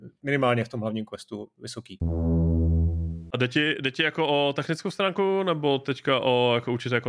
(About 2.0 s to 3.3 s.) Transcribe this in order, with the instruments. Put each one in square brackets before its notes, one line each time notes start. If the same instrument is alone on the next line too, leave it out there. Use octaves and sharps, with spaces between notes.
[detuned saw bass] E2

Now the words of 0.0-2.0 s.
minimálně v tom hlavním questu vysoký.